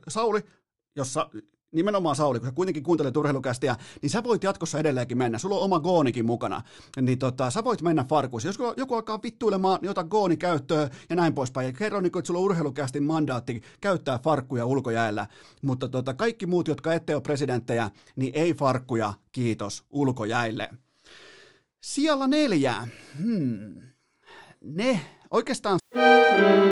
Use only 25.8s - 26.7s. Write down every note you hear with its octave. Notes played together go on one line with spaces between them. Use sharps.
B3 A#4 D#5 G5
G3 G#3 E4